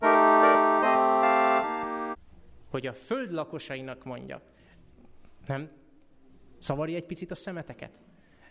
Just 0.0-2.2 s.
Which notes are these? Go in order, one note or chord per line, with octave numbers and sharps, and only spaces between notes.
A3 D#4 G4 A#4
A#4 D5
A3 C4 G4 C5 D#5
F5 A5
A#3 D#4 G4